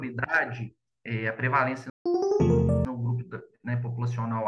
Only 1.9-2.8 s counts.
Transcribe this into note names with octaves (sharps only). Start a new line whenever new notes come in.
F4
F#4
G4
G#4
E2 C3 F3 A3 A4
A#4
D5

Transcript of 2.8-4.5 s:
no grupo da, né, populacional